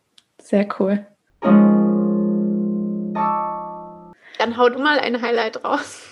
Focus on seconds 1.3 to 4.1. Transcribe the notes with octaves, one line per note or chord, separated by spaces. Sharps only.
F3 G#3 C#4 D#4 G#4 A#4
D#5 A5 C#6 D6 E6